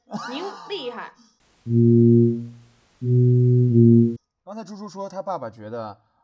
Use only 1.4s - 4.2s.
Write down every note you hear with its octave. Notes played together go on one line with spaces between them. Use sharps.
A#2
B2
A#2